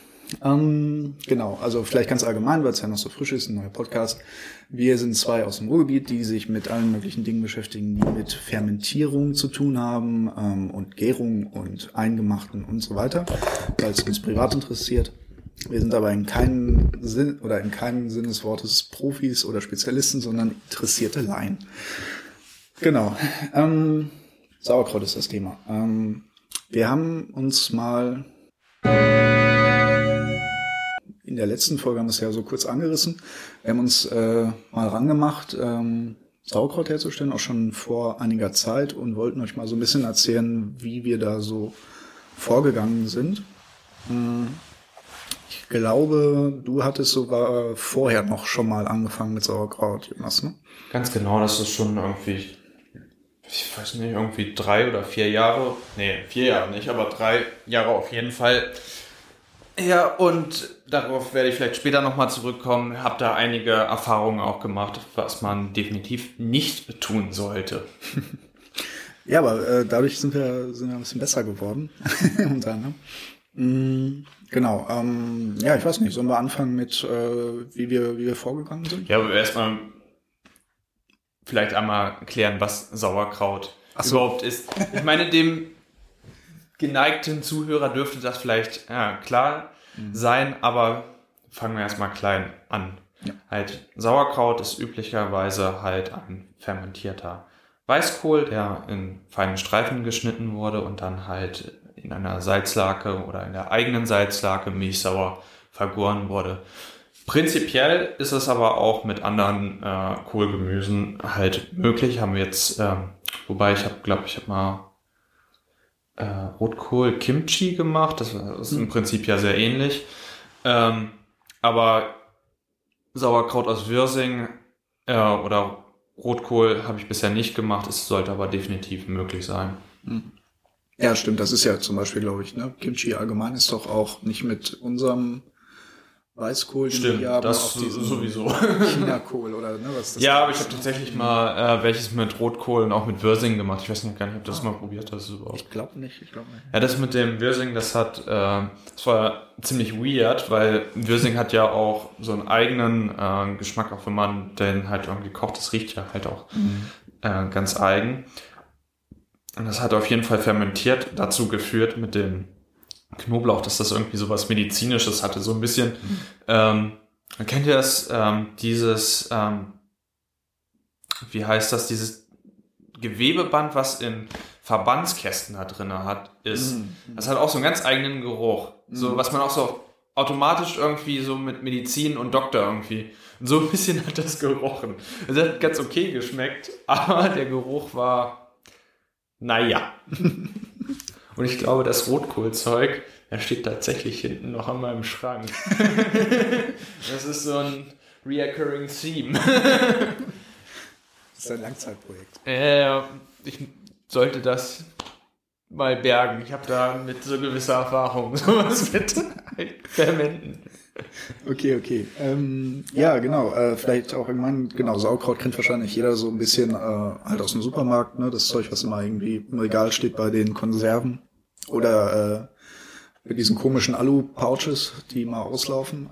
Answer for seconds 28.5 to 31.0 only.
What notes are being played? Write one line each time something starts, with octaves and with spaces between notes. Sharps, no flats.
D2 A#2 G#3 B3 C#5 F#5